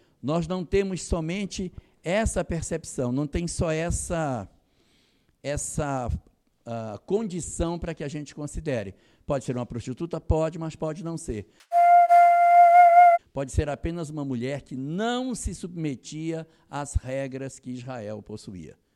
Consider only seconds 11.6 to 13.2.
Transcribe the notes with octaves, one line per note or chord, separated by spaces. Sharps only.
F5
F5